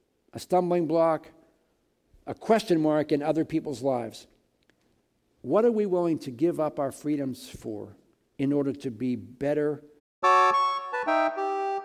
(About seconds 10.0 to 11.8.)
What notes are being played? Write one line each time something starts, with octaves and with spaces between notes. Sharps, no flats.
F#4 C#5 A5 D6 E6
C#6
B4 A5
D#4 E5 G5
G4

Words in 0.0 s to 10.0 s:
a stumbling block, a question mark in other people's lives. What are we willing to give up our freedoms for in order to be better